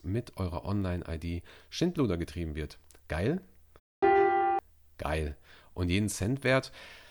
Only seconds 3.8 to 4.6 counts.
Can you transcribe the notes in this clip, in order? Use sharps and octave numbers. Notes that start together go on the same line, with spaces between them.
F4 G4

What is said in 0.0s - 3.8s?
mit eurer Online-ID Schindluder getrieben wird. Geil?